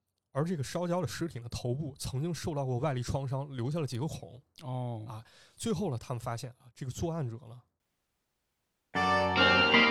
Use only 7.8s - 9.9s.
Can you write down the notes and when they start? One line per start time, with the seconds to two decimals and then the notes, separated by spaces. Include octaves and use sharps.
8.95 F#2 F#4 A4 D5
9.37 D#2 C4 F6
9.74 A#3 D#5 B5 C6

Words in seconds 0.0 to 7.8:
而这个烧焦的尸体呢，头部曾经受到过外力创伤，留下了几个孔。哦啊最后呢，他们发现啊，这个作案者呢